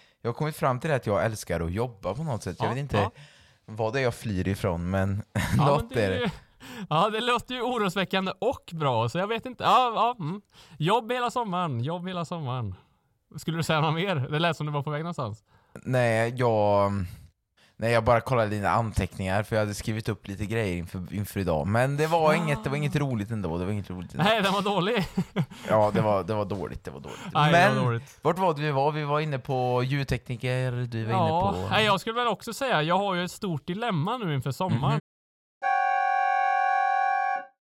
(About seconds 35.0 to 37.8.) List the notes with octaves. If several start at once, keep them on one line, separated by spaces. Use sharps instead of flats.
C#5 F#5 G5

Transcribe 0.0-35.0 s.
Jag har kommit fram till det att jag älskar att jobba på något sätt. Jag Ja, vet inte ja. vad det är jag flyr ifrån, men Ja, men något det är är det. Ja, det låter ju oroväckande och bra, så jag vet inte. Ja, ja, mm. Jobb hela sommaren, jobb hela sommaren. Skulle du säga något mer? Det lät som du var på väg någonstans. Nej, jag... Nej, jag bara kollade dina anteckningar för jag hade skrivit upp lite grejer inför, inför idag. Men det var, inget, det var inget roligt ändå. Det var inget roligt ändå. Nej, den var dålig. Ja, det var, det var dåligt. Det var dåligt. Det Men var dåligt. vart var det vi var? Vi var inne på ljudtekniker, du var Ja, inne på... nej, jag skulle väl också säga, jag har ju ett stort dilemma nu inför sommaren